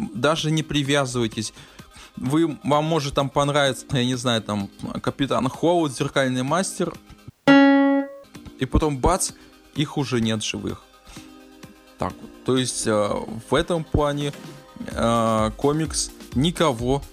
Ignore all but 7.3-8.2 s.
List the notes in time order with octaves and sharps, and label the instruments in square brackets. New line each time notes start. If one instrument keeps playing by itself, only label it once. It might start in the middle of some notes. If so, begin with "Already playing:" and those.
[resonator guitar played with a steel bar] C#4